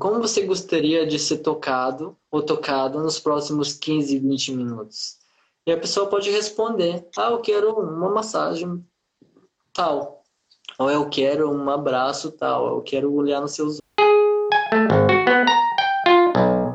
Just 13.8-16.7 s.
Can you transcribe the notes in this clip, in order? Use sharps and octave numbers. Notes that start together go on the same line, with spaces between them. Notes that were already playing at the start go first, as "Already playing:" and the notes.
G#4
G#5
A3
G#1
F#4
B3
A#5
G5
F4
B1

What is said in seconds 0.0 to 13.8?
como você gostaria de ser tocado ou tocada nos próximos 15, 20 minutos. E a pessoa pode responder: Ah, eu quero uma massagem tal. Ou eu quero um abraço tal. Eu quero olhar nos seus